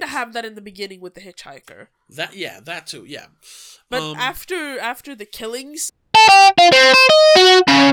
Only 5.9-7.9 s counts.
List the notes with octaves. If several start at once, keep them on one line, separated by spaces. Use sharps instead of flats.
A4
G4
F4
C4
C5
D#5
F#4
C#3